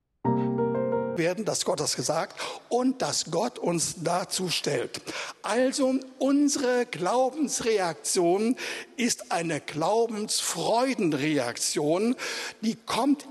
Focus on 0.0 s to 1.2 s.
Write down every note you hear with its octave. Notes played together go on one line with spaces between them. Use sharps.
C3 G3 A#3 A#5
A#4
C5
A#4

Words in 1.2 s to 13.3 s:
werden, dass Gott das gesagt und dass Gott uns dazu stellt. Also unsere Glaubensreaktion ist eine Glaubensfreudenreaktion, die kommt